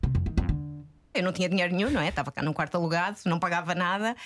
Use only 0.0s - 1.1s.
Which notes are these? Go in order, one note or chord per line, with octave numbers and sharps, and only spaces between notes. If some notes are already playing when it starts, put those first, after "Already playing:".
C3
F2
D#3
F2
D3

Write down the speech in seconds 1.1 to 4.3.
Eu não tinha dinheiro nenhum, não é? Estava cá num quarto alugado, não pagava nada.